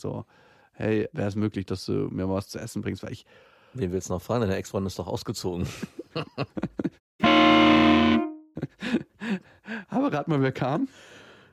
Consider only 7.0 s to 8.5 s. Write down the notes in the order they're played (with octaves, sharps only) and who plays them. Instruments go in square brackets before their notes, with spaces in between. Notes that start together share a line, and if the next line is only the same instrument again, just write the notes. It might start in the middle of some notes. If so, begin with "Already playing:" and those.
[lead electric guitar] A#3 C#5 [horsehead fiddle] D#4 [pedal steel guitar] F4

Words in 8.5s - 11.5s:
aber rat mal, wer kam?